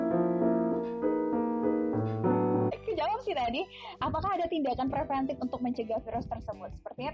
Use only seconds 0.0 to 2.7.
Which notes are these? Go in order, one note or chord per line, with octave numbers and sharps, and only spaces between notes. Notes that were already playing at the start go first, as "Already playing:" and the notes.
Already playing: F3 A#3 C#4 E4
F3
A#3 C#4 E4
A#3
D#4 G#4 B4
A#3
D#4 G#4 B4
A2
F#3 B3 D4
A2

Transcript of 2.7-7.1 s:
kejawab sih tadi. Apakah ada tindakan preventif untuk mencegah virus tersebut? Sepertinya